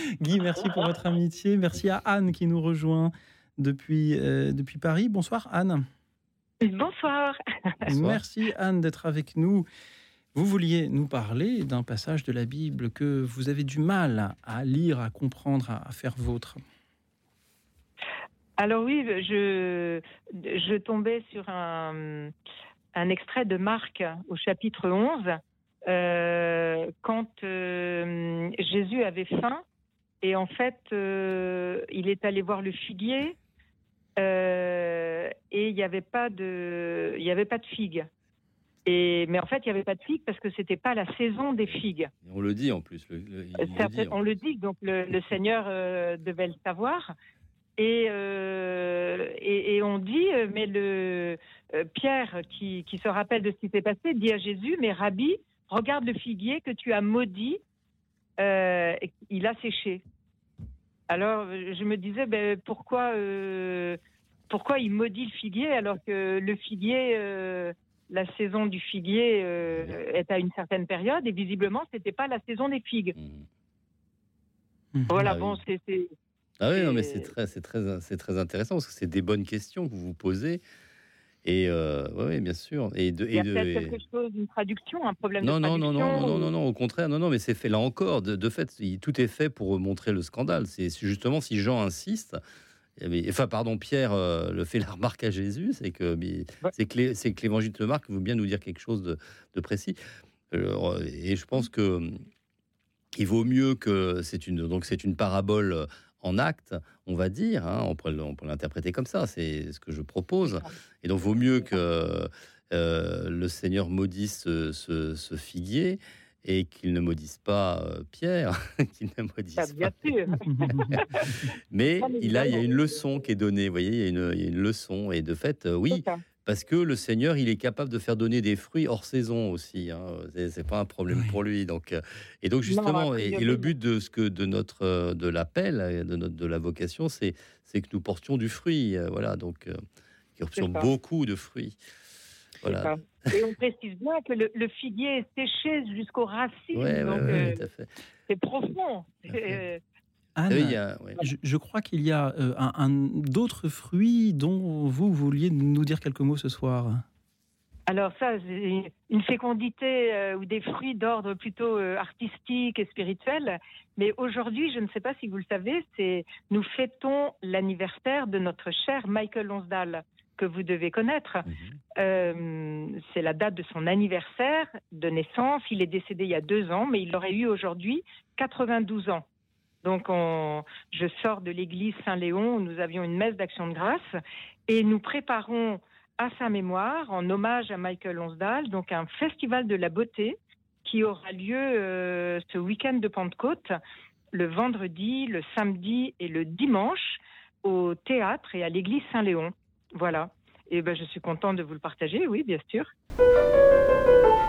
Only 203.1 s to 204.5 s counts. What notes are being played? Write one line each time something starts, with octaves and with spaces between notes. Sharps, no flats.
B4
D5
C#5
C5
C5
B4
A4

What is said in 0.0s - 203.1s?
Guy, merci pour votre amitié. Merci à Anne qui nous rejoint depuis, euh, depuis Paris. Bonsoir, Anne. Bonsoir. Bonsoir. Merci Anne d'être avec nous. Vous vouliez nous parler d'un passage de la Bible que vous avez du mal à lire, à comprendre, à faire vôtre. Alors oui, je, tombais sur un, extrait de Marc au chapitre 11, euh, quand euh, Jésus avait faim et en fait, euh, il est allé voir le figuier et il n'y avait avait pas de figues. Et, mais en fait, il n'y avait pas de figues parce que c'était pas la saison des figues. On le dit en plus. le- le- il le Certes, dit, en on le dit, donc le, Seigneur euh, devait le savoir. Et, euh, et, et on dit, euh, mais le euh, Pierre, qui, qui se rappelle de ce qui s'est passé, dit à Jésus, mais Rabbi, regarde le figuier que tu as maudit, il a séché. Alors je me disais, ben, pourquoi, pourquoi il maudit le figuier alors que le figuier, la saison du figuier euh, est à une certaine période et visiblement c'était pas la saison des figues. Mhm. Voilà, Ah oui. bon, c'est c'est- Ah oui, non, mais c'est très, c'est très, c'est très intéressant parce que c'est des bonnes questions que vous vous posez. Et euh, ouais, ouais, bien sûr. Et de, il y a et- quelque chose, une traduction, un problème Non, de non, non, traduction. non, non, non, ou- non, au contraire, non, non, mais c'est fait là encore. De, de fait, tout est fait pour montrer le scandale. C'est c'est justement si Jean insiste, enfin, pardon, Pierre euh, le fait la remarque à Jésus, c'est que mais Ouais. c'est que l'évangile de Marc veut bien nous dire quelque chose de, de précis. Et je pense que il vaut mieux que c'est une donc c'est une parabole en acte, on va dire, hein, on peut, l'interpréter comme ça, c'est ce que je propose. Et donc vaut mieux que euh, le Seigneur maudisse ce, ce- ce figuier et qu'il ne maudisse pas euh, Pierre, qu'il ne maudisse Ah, bien sûr. mais Ah, mais il, a, il y a une leçon qui est donnée, vous voyez, il y a une, il y a une leçon. Et de fait, euh, oui, parce que le Seigneur, il est capable de faire donner des fruits hors saison aussi. Hein. C'est, c'est pas un problème pour lui. Donc, euh, et donc justement, a et, le but de ce que de notre euh, de l'appel, euh, de notre de la vocation, c'est c'est que nous portions du fruit. euh, Voilà, donc euh, qui portions beaucoup de fruits. C'est Voilà. Et on précise bien que le, le figuier est séché jusqu'aux racines. Ouais, donc, ouais, euh, tout à fait. c'est profond. Euh, Anne, Oui, il y a- ouais. je, je crois qu'il y a euh, un, un- d'autres fruits dont vous vouliez nous dire quelques mots ce soir. Alors ça, c'est une fécondité euh, ou des fruits d'ordre plutôt euh, artistique et spirituel. Mais aujourd'hui, je ne sais pas si vous le savez, c'est nous fêtons l'anniversaire de notre cher Michael Lonsdale que vous devez connaître. Euh, c'est la date de son anniversaire de naissance. Il est décédé il y a deux ans, mais il aurait eu aujourd'hui 92 ans. Donc, on, je sors de l'église Saint-Léon où nous avions une messe d'action de grâce et nous préparons à sa mémoire, en hommage à Michael Lonsdale, donc un festival de la beauté qui aura lieu euh, ce week-end de Pentecôte, le vendredi, le samedi et le dimanche au théâtre et à l'église Saint-Léon. Voilà. Et ben, je suis contente de vous le partager, oui, bien sûr.